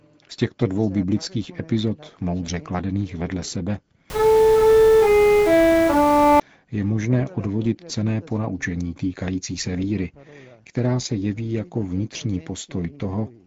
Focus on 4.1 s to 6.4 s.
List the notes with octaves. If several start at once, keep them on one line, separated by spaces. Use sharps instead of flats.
A4
A4
G#4
E4
D4